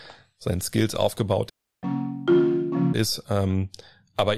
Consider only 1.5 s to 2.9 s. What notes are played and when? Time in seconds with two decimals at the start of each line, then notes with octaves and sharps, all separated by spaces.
1.83 C#3 F#3 A#3 C#4
2.28 D#3 F#3 A#3 C#4 F4
2.72 C#3 F3 A#3 C#4